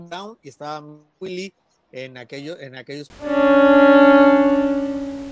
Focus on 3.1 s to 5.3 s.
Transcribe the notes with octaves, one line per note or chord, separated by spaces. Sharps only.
C#4 D4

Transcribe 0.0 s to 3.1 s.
Brown y estaba Willy en, aquello, en aquellos